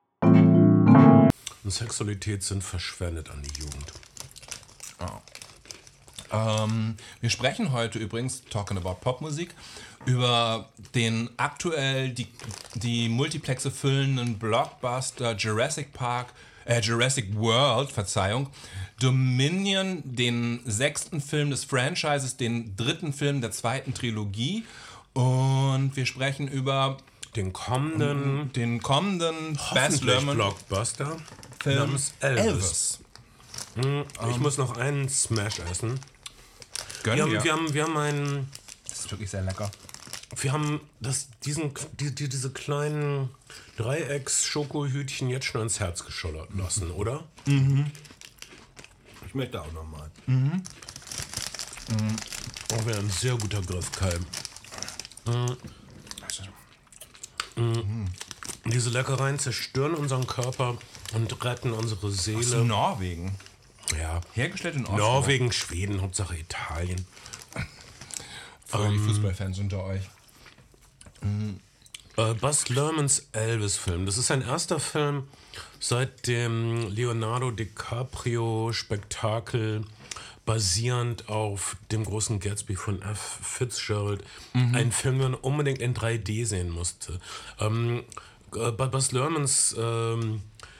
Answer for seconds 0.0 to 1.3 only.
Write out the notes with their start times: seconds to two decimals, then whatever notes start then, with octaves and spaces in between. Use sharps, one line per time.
0.22 A2 E3 G3 C4 F4
0.55 A2 G3 D4 F4
0.86 A#2 D3 A3 C4
0.95 A2
1.04 A#2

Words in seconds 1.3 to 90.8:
und Sexualität sind verschwendet an die Jugend. Ähm, wir sprechen heute übrigens, talking about Popmusik, über den aktuell die, die Multiplexe füllenden Blockbuster Jurassic Park, äh, Jurassic World, Verzeihung, Dominion, den sechsten Film des Franchises, den dritten Film der zweiten Trilogie und wir sprechen über Den kommenden den kommenden Luhrmann Blockbuster Film namens Elvis. Elvis. Hm, Ich muss noch einen Smash essen. Gönn Wir haben, wir haben, wir haben einen Das ist wirklich sehr lecker. Wir haben das, diesen, die, die, diese kleinen Dreiecks-Schokohütchen jetzt schon ins Herz geschollert lassen, oder? Ich möchte auch noch mal. Auch wieder ein sehr guter Griff, Kai. Diese Leckereien zerstören unseren Körper und retten unsere Aus Seele. Norwegen. Ja. Hergestellt in Oslo. Norwegen, Schweden, Hauptsache Italien. Für die Fußballfans unter euch. Äh, Buzz Lermans Elvis-Film. Das ist sein erster Film seit dem Leonardo DiCaprio-Spektakel basierend auf dem großen Gatsby von F. Fitzgerald. Ein Film, den man unbedingt in 3D sehen musste. Ähm, äh, Buzz Lermans ähm,